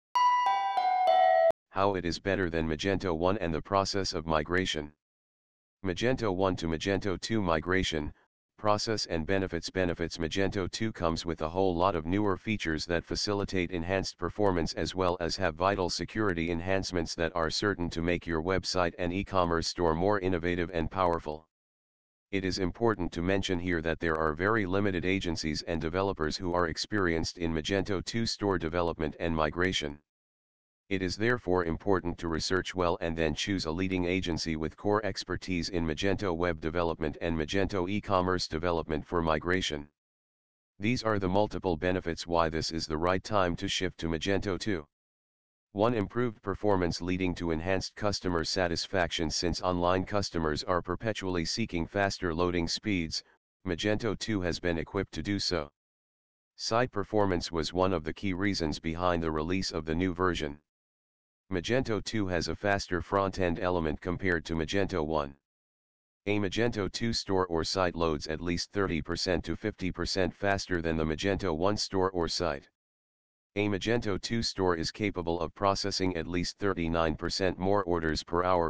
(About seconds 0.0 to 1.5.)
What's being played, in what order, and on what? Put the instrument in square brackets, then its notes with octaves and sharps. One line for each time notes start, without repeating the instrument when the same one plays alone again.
[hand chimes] B5
G5
F#5
E5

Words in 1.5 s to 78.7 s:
how it is better than Magento 1 and the process of migration. Magento 1 to Magento 2 migration, process and benefits Benefits Magento 2 comes with a whole lot of newer features that facilitate enhanced performance as well as have vital security enhancements that are certain to make your website and e-commerce store more innovative and powerful. It is important to mention here that there are very limited agencies and developers who are experienced in Magento 2 store development and migration. It is therefore important to research well and then choose a leading agency with core expertise in Magento web development and Magento e-commerce development for migration. These are the multiple benefits why this is the right time to shift to Magento 2. 1. Improved performance leading to enhanced customer satisfaction since online customers are perpetually seeking faster loading speeds, Magento 2 has been equipped to do so. Site performance was one of the key reasons behind the release of the new version. Magento 2 has a faster front-end element compared to Magento 1. A Magento 2 store or site loads at least 30% to 50% faster than the Magento 1 store or site. A Magento 2 store is capable of processing at least 39% more orders per hour